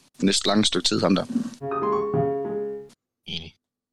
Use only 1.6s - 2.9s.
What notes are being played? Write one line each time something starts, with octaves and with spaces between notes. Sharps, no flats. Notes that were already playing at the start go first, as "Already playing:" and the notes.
Already playing: C#3
D#6
G#3 C6
C#6
C#3
G#3